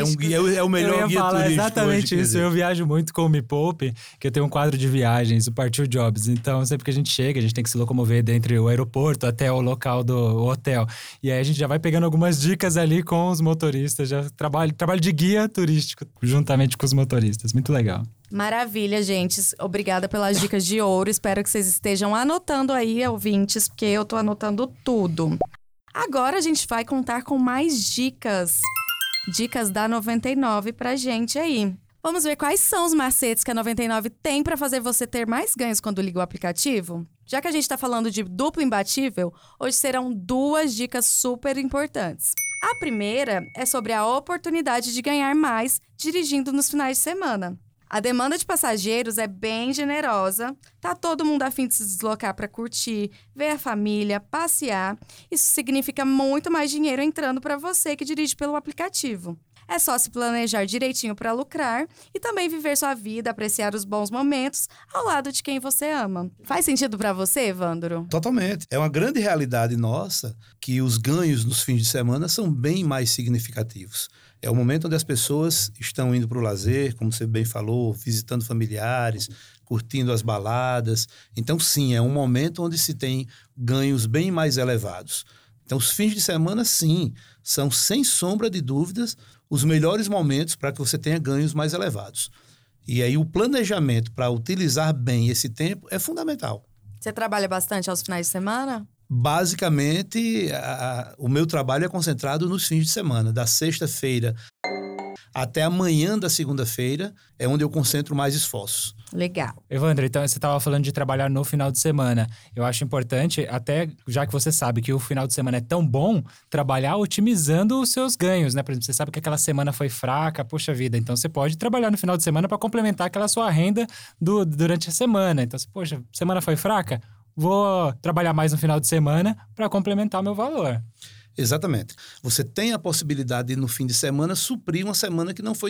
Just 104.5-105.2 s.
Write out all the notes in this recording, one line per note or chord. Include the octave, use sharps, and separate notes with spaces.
G3 D4 G4 C#5 F#5
G5